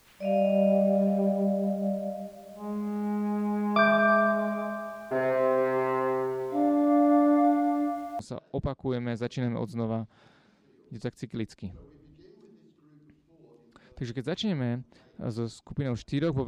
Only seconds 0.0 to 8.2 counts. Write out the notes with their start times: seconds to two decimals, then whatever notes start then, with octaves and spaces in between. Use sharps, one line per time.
0.20 G3 D5 D#5 F5
2.54 G#3
3.76 E5 D6 G6
5.11 C3
6.52 D4 F5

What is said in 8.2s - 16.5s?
sa opakujeme, začíname od znova. Je to tak cyklicky. Takže keď začneme so skupinou 4 vo